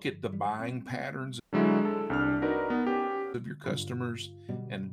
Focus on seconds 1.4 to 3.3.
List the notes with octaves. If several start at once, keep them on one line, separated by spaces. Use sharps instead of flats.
D3 F#3 G#3 E4
A4
C2 D4 F6
D#4 F#4 A#4 B4 D5
B3
C#4 G4